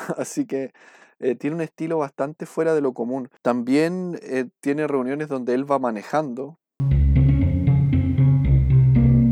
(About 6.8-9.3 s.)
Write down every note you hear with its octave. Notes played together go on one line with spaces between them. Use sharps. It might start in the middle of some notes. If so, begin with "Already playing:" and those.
Already playing: C#3
C#2
C#3 C4
C#4
F2
C#3
F2 C4
C#3
C2
C3
C2 A#3